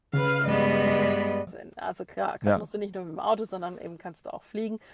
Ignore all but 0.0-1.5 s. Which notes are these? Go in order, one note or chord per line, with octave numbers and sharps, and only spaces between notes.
C#3 B4 F5
G2 G#3 B3 D5 D#5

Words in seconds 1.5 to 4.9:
Sinn. Also klar, musst du nicht nur mit dem Auto, sondern eben kannst du auch fliegen